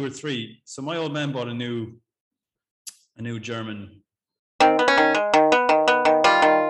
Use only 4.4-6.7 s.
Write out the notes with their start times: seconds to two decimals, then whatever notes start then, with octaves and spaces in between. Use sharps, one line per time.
4.60 D#3 C4
4.79 B3
4.88 C#4
4.98 D#3
5.15 G#3
5.34 D#3
5.52 B3
5.69 D#3
5.88 B3
6.05 D#3
6.24 G3 F4
6.42 D#3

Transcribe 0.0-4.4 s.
or three so my old man bought a new a new German